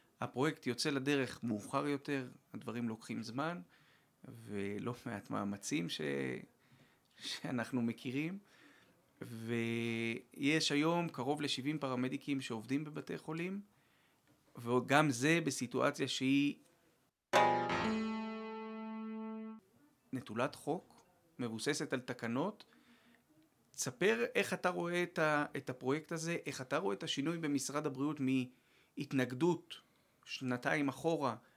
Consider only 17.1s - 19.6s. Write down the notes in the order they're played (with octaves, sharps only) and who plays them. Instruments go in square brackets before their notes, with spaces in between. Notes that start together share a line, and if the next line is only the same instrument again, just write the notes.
[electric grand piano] B2 F3 [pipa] G3 G#3
[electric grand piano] A1 F2
A3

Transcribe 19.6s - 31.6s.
נטולת חוק, מבוססת על תקנות. תספר איך אתה רואה את, ה, את הפרויקט הזה, איך אתה רואה את השינוי במשרד הבריאות מהתנגדות שנתיים אחורה